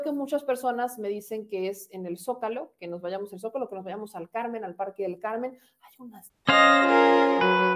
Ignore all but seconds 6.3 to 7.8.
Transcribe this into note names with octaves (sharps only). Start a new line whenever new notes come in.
C#4 C5 D#5 F5 A#6
F4 G#4 A#4
F#3 B4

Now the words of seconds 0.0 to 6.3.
que muchas personas me dicen que es en el Zócalo, que nos vayamos al Zócalo, que nos vayamos al Carmen, al Parque del Carmen, hay unas